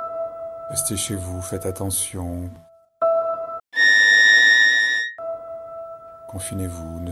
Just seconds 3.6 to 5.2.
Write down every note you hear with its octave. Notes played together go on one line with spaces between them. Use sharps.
A6 A#6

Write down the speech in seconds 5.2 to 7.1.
Confinez-vous, ne